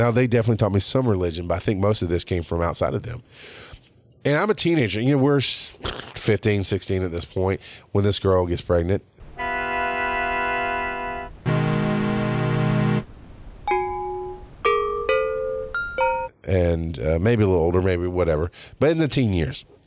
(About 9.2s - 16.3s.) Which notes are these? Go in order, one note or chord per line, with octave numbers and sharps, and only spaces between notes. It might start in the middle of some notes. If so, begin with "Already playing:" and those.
B3 F4 G4 B4 E5 F5
B2 D#3 G#3
F#4 G#5
G#4 A#4 D6
A4 C5
F6
C5 A#5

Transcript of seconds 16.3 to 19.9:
and uh, maybe a little older, maybe whatever, but in the teen years,